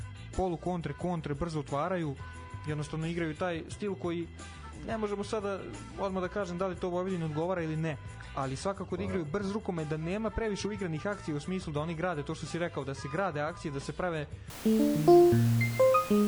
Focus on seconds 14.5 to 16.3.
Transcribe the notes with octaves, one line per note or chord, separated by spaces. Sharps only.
A3
D4
D#3
F4
A#2
C7
C5
D#6
G#3